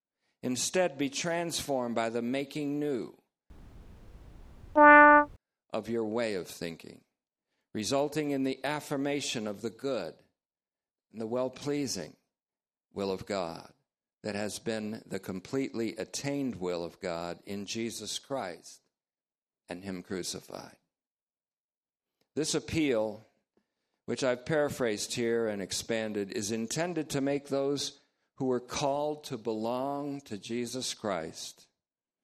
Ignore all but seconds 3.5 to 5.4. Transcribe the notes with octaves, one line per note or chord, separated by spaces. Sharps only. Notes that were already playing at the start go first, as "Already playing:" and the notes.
D4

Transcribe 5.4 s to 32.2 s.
of your way of thinking, resulting in the affirmation of the good and the well pleasing will of God that has been the completely attained will of God in Jesus Christ and Him crucified. This appeal, which I've paraphrased here and expanded, is intended to make those who are called to belong to Jesus Christ